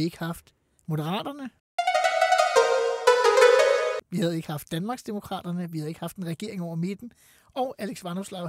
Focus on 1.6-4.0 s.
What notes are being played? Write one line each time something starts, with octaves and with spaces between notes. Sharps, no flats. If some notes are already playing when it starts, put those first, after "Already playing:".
F5
F#5
D#5 F5
E5 F#5
E5 F#5
F#5
D#5 F5
A#4 C5
A4 B4
G#4 A#4
C5
A4 B4
C#5 D#5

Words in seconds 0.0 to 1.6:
ikke haft Moderaterne,